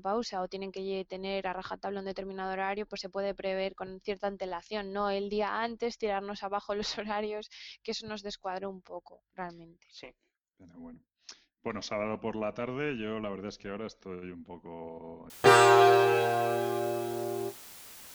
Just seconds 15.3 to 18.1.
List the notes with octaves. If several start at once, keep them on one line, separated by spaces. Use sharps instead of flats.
A#2 G4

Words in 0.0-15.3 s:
pausa o tienen que tener a rajatabla un determinado horario, pues se puede prever con cierta antelación, no el día antes tirarnos abajo los horarios, que eso nos descuadró un poco, realmente. Sí. Pero bueno. Bueno, sábado por la tarde, yo la verdad es que ahora estoy un poco.